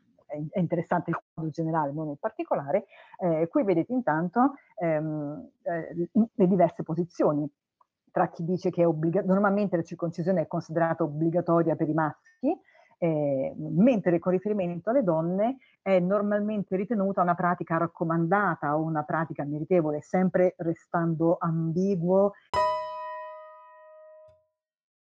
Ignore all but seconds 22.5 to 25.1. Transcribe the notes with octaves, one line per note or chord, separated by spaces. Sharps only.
D#5 B5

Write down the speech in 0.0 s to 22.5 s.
è, interessante il quadro generale, non in particolare, eh, qui vedete intanto ehm, eh, le diverse posizioni. Tra chi dice che è obbligatoria, normalmente la circoncisione è considerata obbligatoria per i maschi, eh, mentre con riferimento alle donne è normalmente ritenuta una pratica raccomandata o una pratica meritevole, sempre restando ambiguo